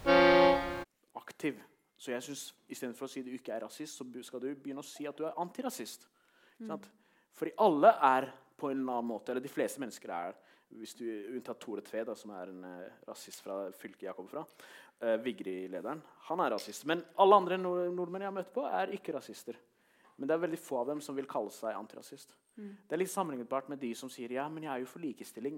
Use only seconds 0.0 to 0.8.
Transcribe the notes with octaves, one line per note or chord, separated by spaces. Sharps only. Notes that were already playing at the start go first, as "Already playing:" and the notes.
F3 C#4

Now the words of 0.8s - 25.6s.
aktiv. Så jeg synes, Istedenfor å si du ikke er rasist, så skal du begynne å si at du er antirasist. Mm. Fordi alle er på en annen måte, eller de fleste mennesker er hvis du Unntatt Tore Tve, da, som er en uh, rasist fra fylket jeg kommer fra. Uh, Vigri-lederen. Han er rasist. Men alle andre nord nordmenn jeg har møtt på, er ikke rasister. Men det er veldig få av dem som vil kalle seg antirasist. Mm. Det er litt sammenlignbart med de som sier ja, men jeg er jo for likestilling,